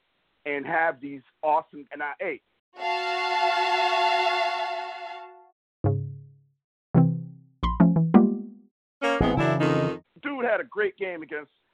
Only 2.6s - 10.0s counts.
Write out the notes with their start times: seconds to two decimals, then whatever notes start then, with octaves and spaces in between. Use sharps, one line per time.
2.81 F#4 F5 A5
5.84 G#2 C#3
6.94 C3 E3 C4
7.63 A#1 B5 C6
7.80 F3 A3 C#4
7.96 E3
8.14 G3 G#3 A#3 B3 F4 G4
9.02 A#3 C#4
9.20 A1 E3 G#3 B3 C4
9.37 F#2 C#3 E3 D4 E4
9.59 F2 D#3 D#4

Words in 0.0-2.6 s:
and have these awesome. And I, hey,